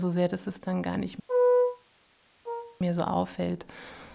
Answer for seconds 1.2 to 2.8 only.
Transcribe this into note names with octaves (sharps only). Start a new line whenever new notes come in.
B4
A#4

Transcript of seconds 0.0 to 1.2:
so sehr, dass es dann gar nicht